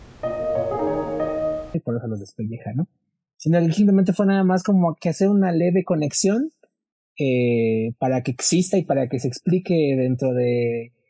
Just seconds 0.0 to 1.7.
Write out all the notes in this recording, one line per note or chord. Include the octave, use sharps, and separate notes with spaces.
A#2 D#5
A#3
A#2 C#5
A#3 G#4
D#4
D#3 C#5
A#3
D#3 D#5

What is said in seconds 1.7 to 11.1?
Y por eso los despelleja, ¿no? Sino que simplemente fue nada más como que hacer una leve conexión eh, para que exista y para que se explique dentro de